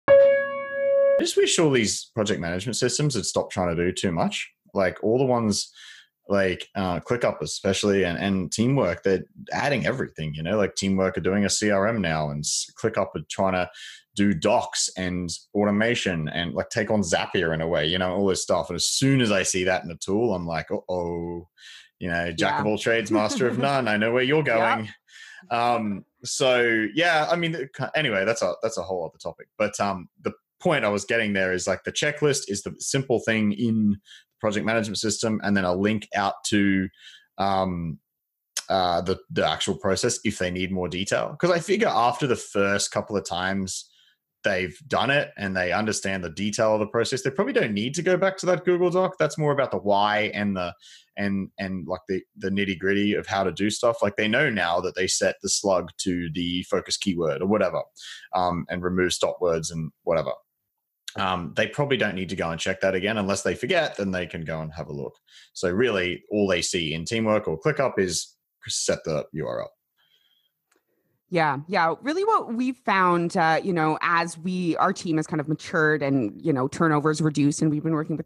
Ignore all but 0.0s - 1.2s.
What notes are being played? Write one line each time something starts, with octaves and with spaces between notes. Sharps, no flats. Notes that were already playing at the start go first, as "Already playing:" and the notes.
C#5